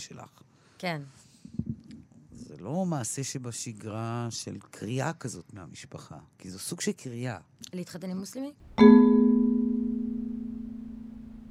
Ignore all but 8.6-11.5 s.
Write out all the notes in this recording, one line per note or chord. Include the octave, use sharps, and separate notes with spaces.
A3 B3 G#4